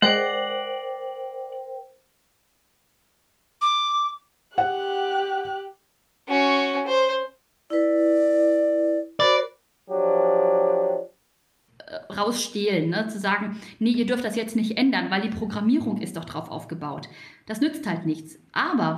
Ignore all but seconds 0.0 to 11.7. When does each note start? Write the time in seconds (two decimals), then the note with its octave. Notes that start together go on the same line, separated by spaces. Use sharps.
0.02 G#3 A#4 C5 D5 F#5 G5
3.61 D6
4.58 G4 F#5 F#6
6.28 C#4 F#4
6.87 C5
7.70 E4 B4 D5
9.20 F#4 A#4 C5 D5 B5
9.90 F3 F#3 D4 G4